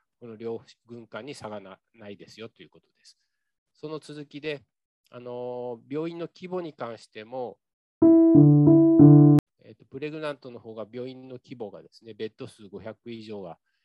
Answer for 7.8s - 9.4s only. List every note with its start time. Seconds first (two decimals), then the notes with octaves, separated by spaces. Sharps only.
8.02 E4
8.34 D3
8.66 E4
8.99 D3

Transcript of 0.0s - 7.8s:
この両軍間に差がないですよということです。その続きで、あの病院の規模に関しても、